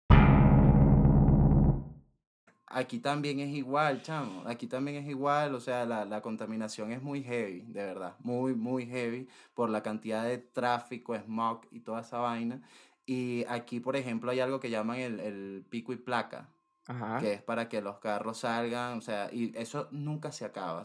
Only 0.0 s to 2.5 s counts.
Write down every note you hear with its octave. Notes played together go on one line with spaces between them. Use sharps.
D#1 C#2 C3